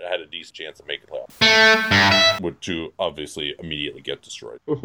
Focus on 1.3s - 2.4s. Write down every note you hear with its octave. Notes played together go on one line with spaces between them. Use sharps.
A3
G2
E5